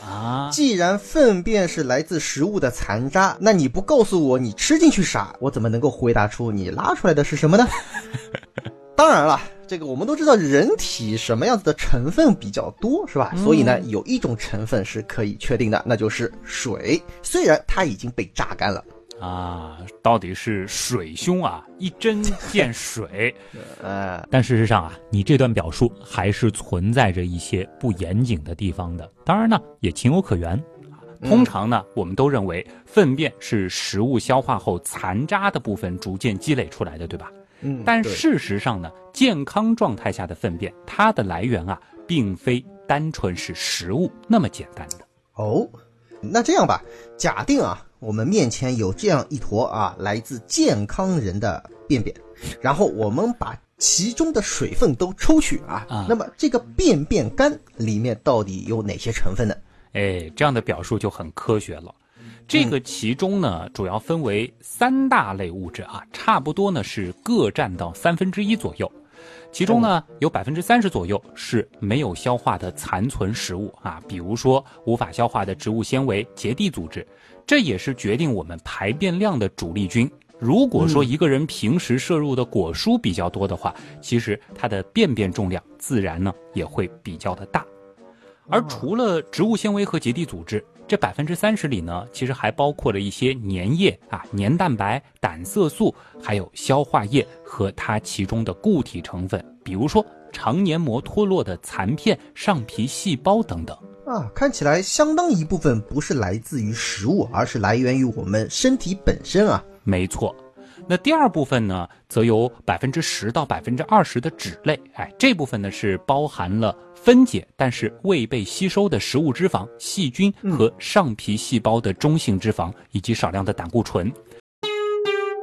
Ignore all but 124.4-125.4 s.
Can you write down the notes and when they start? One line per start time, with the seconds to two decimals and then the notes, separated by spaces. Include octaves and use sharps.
124.63 G#4
125.05 G4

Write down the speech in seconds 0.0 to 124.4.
啊，既然粪便是来自食物的残渣，那你不告诉我你吃进去啥，我怎么能够回答出你拉出来的是什么呢？当然了。这个我们都知道，人体什么样子的成分比较多，是吧？所以呢，有一种成分是可以确定的，那就是水。虽然它已经被榨干了啊，到底是水兄啊，一针见水。呃， 但事实上啊，你这段表述还是存在着一些不严谨的地方的。当然呢，也情有可原。通常呢，我们都认为粪便是食物消化后残渣的部分逐渐积累出来的，对吧？嗯，但事实上呢，健康状态下的粪便，它的来源啊，并非单纯是食物那么简单的。哦，那这样吧，假定啊，我们面前有这样一坨啊，来自健康人的便便，然后我们把其中的水分都抽取啊，啊，那么这个便便干里面到底有哪些成分呢？哎，这样的表述就很科学了。这个其中呢，主要分为三大类物质啊，差不多呢是各占到三分之一左右。其中呢，有百分之三十左右是没有消化的残存食物啊，比如说无法消化的植物纤维、结缔组织，这也是决定我们排便量的主力军。如果说一个人平时摄入的果蔬比较多的话，其实他的便便重量自然呢也会比较的大。而除了植物纤维和结缔组织，这百分之三十里呢，其实还包括了一些粘液啊、粘蛋白、胆色素，还有消化液和它其中的固体成分，比如说肠黏膜脱落的残片、上皮细胞等等。啊，看起来相当一部分不是来自于食物，而是来源于我们身体本身啊。没错。那第二部分呢，则有百分之十到百分之二十的脂类，哎，这部分呢是包含了分解但是未被吸收的食物脂肪、细菌和上皮细胞的中性脂肪，以及少量的胆固醇。